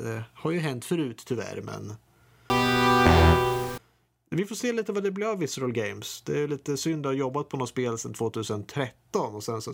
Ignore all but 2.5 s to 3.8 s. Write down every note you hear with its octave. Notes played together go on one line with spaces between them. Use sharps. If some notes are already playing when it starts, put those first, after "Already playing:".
Already playing: B2 B3 G4
E2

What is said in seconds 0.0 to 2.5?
Det har ju hänt förut tyvärr, men